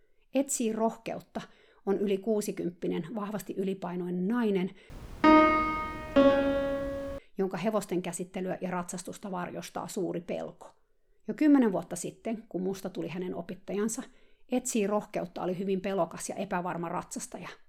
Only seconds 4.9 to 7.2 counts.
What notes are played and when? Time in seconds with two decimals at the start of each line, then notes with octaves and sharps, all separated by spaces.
5.24 D#4
6.16 C#4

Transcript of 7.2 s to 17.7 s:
jonka hevosten käsittelyä ja ratsastusta varjostaa suuri pelko. Jo kymmenen vuotta sitten, kun musta tuli hänen opettajansa, Etsii rohkeutta oli hyvin pelokas ja epävarma ratsastaja.